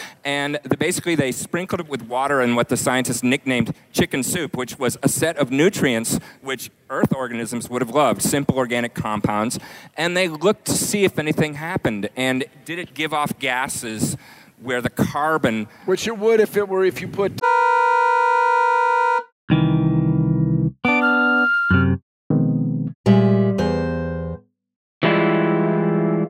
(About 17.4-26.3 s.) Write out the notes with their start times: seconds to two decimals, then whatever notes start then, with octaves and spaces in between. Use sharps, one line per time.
17.42 A#4 B4
19.50 C2 D#3 E3
20.85 B3 D4 D7
21.02 F6
21.71 F#2 C3
22.30 B2 D#3 F3 G#3 B3 C4
23.06 A#2 G3 G#3 E5
23.58 E2 C5
25.03 E3 G3 G#3 E4 F4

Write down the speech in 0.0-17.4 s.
and the, basically they sprinkled it with water and what the scientists nicknamed chicken soup, which was a set of nutrients which Earth organisms would have loved, simple organic compounds, and they looked to see if anything happened. And did it give off gases? Where the carbon Which it would if it were if you put